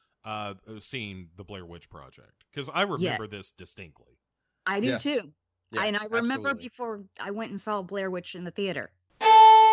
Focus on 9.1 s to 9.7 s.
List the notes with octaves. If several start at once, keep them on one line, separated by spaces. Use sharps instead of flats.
A4